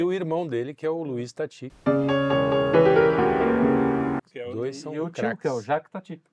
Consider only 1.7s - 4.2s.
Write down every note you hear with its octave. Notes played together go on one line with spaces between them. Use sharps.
C#3 D5
C#5
E1 C#5
C#5
E3 B4
G4
A#4
D2 F#4
A#3
C#3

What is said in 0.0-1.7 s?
e o irmão dele, que é o Luiz Tati.